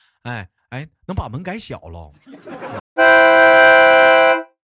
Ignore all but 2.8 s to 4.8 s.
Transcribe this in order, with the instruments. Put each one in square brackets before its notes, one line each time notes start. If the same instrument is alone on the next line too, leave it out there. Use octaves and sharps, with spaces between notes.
[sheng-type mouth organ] E4 C5 G5 F#6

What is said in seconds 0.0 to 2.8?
哎哎，能把门改小了，